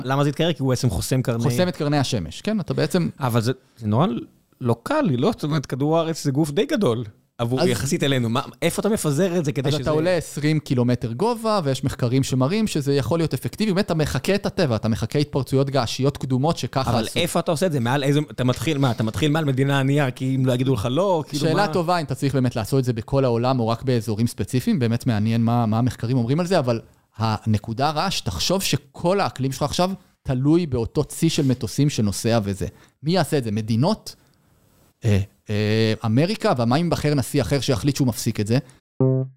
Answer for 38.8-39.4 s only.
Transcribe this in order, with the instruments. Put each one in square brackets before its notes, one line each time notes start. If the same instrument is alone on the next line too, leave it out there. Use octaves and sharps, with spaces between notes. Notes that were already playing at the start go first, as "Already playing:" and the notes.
[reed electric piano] C3